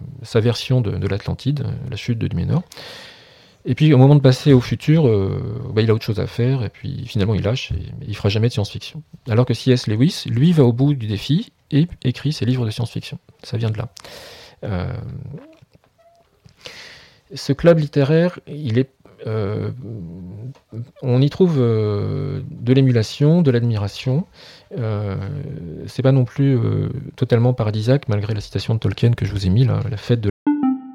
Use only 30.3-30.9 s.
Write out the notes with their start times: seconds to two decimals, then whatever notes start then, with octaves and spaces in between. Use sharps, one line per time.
30.47 D4
30.63 C4